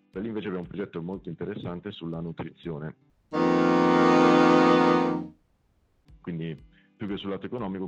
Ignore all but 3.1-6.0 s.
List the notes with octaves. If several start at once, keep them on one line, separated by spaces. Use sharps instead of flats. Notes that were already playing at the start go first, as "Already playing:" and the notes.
F2 D#3 A#3 B3 D#4